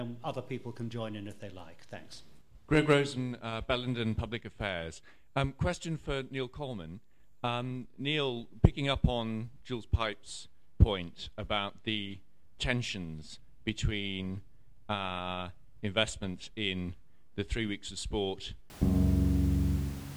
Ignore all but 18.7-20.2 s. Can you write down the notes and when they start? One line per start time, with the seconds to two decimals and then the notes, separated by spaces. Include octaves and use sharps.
18.81 C#2 F#2